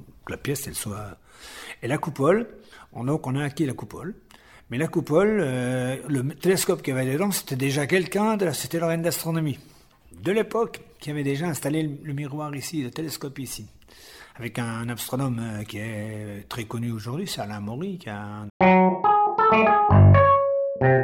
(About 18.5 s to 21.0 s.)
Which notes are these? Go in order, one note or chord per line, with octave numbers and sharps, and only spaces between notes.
F#3
G#4
A4
A3
G#4
G1
C#5
C3